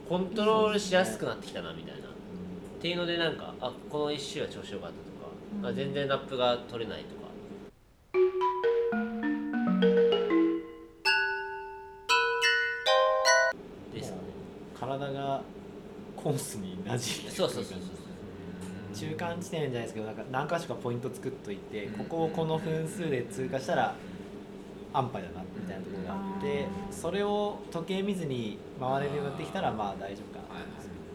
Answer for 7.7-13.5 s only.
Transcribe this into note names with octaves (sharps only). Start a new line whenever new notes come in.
F#4
B5
A#4
A3
D4
A#3
F#3
A#4
A#4
G#4
E4
G4 A5 F#6 G#6 E7 F7
A#4 B5 E6 F#6 D#7 E7
F#6 A6 A#6 C7 E7 F#7
C5 D#5 G5 G#5 C6 G6
E5 B5 F#6 A#6 B6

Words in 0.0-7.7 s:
コントロールしやすくなってきたなみたいな。っていうのでなんかあこの1周は調子良かったとか、あ全然ラップが取れないとか。